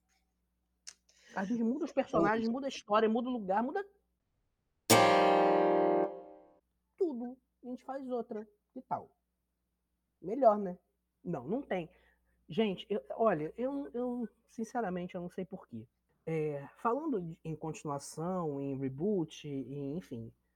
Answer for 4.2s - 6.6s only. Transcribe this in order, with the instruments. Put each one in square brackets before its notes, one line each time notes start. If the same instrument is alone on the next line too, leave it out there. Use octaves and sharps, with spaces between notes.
[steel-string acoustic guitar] D#3 F3 G3 C#4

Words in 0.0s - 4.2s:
A gente muda os personagens, muda a história, muda o lugar, muda